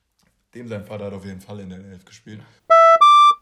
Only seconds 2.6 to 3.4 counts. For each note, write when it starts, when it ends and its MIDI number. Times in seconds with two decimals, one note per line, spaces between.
2.70 2.95 76
3.01 3.30 86